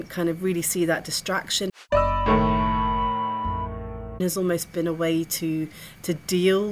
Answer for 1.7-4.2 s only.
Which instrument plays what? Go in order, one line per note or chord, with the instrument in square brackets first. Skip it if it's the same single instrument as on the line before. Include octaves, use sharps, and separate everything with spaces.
[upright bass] F#1 [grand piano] D5 D#5 E6 [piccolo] B5
[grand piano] A2 D#3 A3
[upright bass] A1 F2